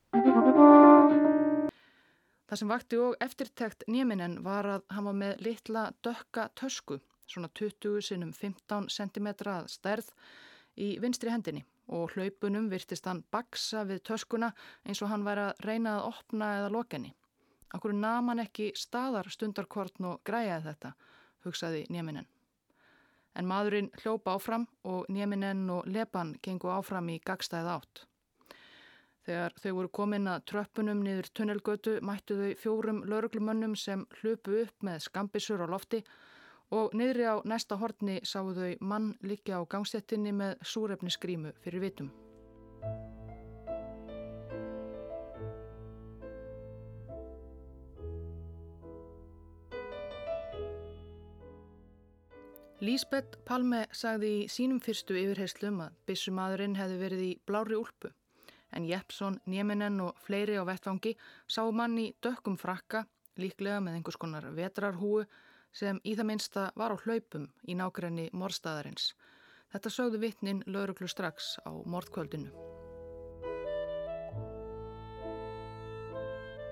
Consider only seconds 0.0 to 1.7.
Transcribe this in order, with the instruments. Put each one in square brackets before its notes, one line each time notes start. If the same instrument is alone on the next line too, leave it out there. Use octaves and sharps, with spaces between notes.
[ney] A#3 [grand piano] G4
[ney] C4
[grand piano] F4
[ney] A#3
[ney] C4 [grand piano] D#4
[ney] D4 [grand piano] F4
[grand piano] G4
F4
D#4
D4
D#4